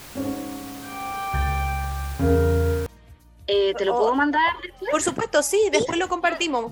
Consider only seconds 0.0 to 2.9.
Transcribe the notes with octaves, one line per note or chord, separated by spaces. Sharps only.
G#2 C#4
G5 D6
C#2 G6 A6
E2 C#3 A#4